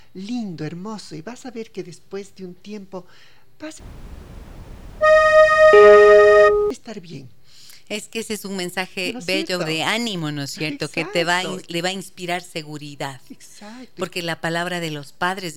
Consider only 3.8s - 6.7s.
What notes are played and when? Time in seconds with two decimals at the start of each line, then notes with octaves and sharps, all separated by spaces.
5.02 D#5
5.73 G#4